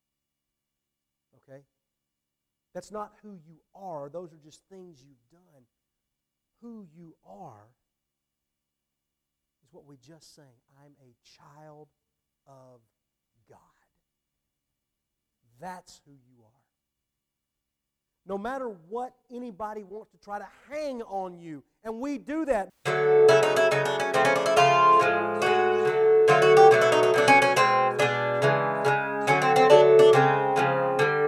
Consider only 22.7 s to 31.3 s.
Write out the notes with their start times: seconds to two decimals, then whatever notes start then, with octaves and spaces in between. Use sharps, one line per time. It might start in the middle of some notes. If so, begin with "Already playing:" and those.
22.86 D3 F#3 A3
23.28 C#3 F#3 A3 E4
23.43 D#4
23.56 E4
23.71 C#3 F#3 A3 D#4
23.85 D4
24.00 C#4
24.14 C#3 F3 A3 C4
24.25 C#4
24.36 D4
24.46 E4
24.56 C#3 F3 A3 F4
25.00 A2 F3 G#3
25.42 A2 F3 G#3 F#4
25.85 D3 F#3 A3
26.28 D3 F#3 A3 F4
26.42 F#4
26.57 G4
26.71 B2 F#3 A3
26.81 E4
26.92 D#4
27.03 D#4
27.14 B2 F#3 A3 D4
27.28 C#4
27.42 C#4
27.56 B2 G#3 C4
27.99 B2 G#3 D4
28.42 C#3 E3 G#3
28.85 C#3 E3 G#3
29.27 D3 F#3 A3 C#4
29.42 C4
29.56 C4
29.70 D3 F#3 A3 D4
29.99 D4
30.13 C#3 F3 G#3 C4
30.56 C#3 F3 G#3
30.99 D3 G3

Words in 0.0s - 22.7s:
Okay? That's not who you are. Those are just things you've done. Who you are is what we just sang. I'm a child of God. That's who you are. No matter what anybody wants to try to hang on you, and we do that,